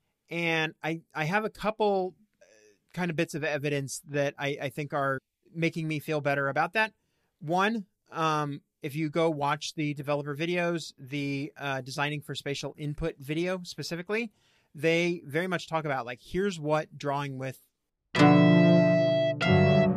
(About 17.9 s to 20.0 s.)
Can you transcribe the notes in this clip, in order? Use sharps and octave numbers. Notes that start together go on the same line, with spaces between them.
B2 D3 F3 E5
G2 D3 F#3 E5 F5